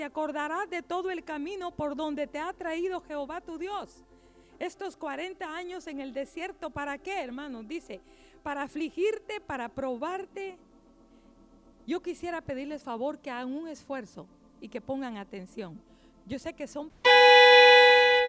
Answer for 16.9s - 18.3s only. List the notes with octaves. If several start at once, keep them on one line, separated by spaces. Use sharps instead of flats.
B4 G#5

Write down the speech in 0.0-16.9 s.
acordarás de todo el camino por donde te ha traído Jehová tu Dios. Estos 40 años en el desierto, ¿para qué, hermanos? Dice, para afligirte, para probarte. Yo quisiera pedirles favor que hagan un esfuerzo y que pongan atención. Yo sé que son